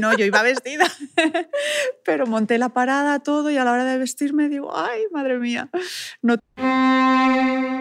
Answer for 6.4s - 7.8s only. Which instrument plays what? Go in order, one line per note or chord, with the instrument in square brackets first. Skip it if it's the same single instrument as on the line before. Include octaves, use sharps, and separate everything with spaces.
[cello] C4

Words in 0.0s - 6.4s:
no, yo iba vestida. Pero monté la parada, todo, y a la hora de vestirme digo, ay, madre mía, no